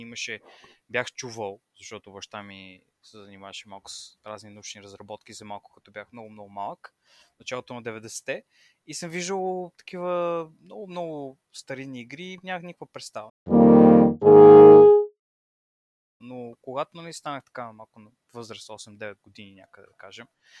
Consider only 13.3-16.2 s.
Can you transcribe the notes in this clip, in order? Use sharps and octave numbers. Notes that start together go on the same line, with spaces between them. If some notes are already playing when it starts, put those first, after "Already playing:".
F2 D#3 G3 A#3
G#2 D#3 A#3 G#4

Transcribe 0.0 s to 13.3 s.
Имаше, бях чувал, защото баща ми се занимаваше малко с разни научни разработки за малко, като бях много, много малък, началото на 90-те. И съм виждал такива много, много старинни игри, нямах никаква представа.